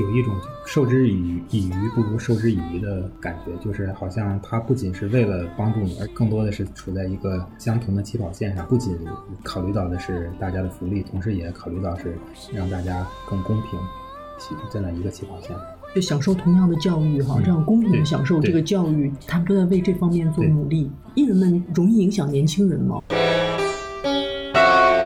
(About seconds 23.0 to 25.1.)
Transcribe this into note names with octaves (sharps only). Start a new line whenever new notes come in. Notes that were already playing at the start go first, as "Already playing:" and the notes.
G#2 E3 G3
G4
C#4
F2 F#4 E5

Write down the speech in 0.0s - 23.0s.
有一种授之以鱼以渔不如授之以渔的感觉，就是好像他不仅是为了帮助你，而更多的是处在一个相同的起跑线上，不仅考虑到的是大家的福利，同时也考虑到是让大家更公平，起站在一个起跑线上。就享受同样的教育哈，嗯这样公平的享受这个教育，他们都在为这方面做努力。艺人们容易影响年轻人嘛？